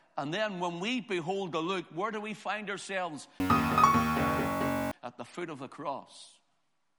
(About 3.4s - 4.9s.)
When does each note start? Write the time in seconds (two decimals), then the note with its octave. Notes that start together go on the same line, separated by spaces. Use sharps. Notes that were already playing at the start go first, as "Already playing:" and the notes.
Already playing: F#2
3.50 D#2 D#6
3.71 D#2
3.78 D#6
3.84 C#6
3.94 D#2
4.16 F#1
4.38 F#1
4.61 F#1